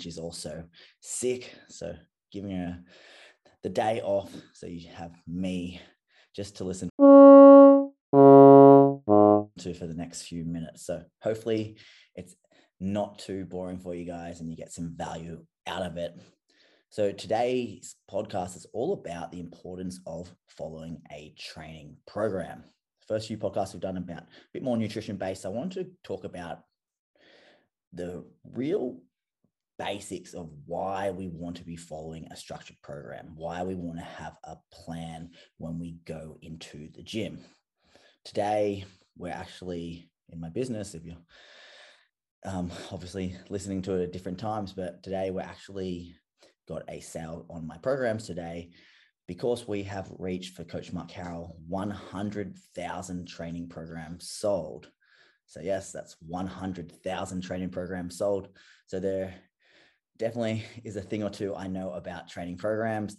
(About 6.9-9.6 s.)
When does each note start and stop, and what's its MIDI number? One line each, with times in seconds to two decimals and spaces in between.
7.01 7.82 61
8.14 8.92 49
9.09 9.36 44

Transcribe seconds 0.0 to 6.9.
she's also sick. So giving her the day off, so you have me just to listen